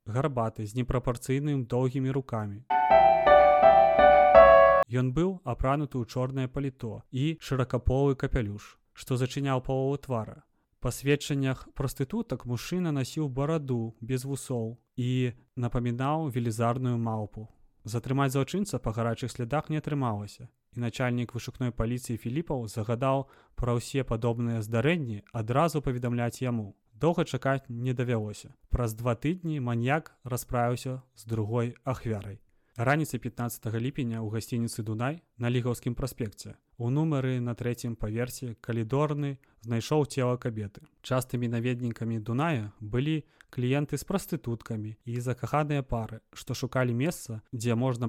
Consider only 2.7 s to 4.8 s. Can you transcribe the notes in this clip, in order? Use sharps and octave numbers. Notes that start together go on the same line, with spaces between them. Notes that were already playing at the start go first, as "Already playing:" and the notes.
Already playing: F#5 A5
E5 G5
D5 F#5
E5 G5
D5 F#5
C#5 E5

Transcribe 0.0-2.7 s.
Гарбаты з непрапорцыйным доўгімі рукамі.